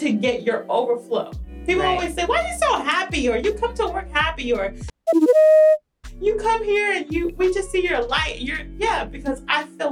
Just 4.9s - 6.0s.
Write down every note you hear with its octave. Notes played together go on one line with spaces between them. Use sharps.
E5
E4
D#4
B4
D#5